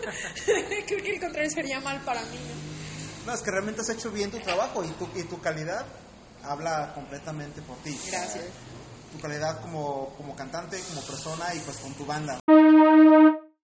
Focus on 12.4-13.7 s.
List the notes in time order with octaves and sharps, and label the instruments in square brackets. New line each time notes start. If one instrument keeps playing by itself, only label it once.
[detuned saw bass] D#4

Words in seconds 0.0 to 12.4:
Creo que el contrario sería mal para mí, ¿no? No, es que realmente has hecho bien tu trabajo y tu, y tu calidad habla completamente por ti. Gracias. Tu calidad como, como cantante, como persona y pues con tu banda.